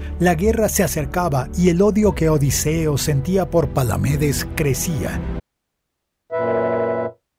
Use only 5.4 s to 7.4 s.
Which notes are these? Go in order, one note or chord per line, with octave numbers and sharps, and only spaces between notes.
F#2 A#2 B4 E5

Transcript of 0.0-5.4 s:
la guerra se acercaba y el odio que Odiseo sentía por Palamedes crecía,